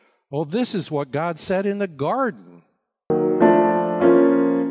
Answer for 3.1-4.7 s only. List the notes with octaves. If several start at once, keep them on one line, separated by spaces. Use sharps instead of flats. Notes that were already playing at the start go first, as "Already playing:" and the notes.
Already playing: D#3 F#3 A#3
F3 A3 D4
F3 A#3 C#4 F4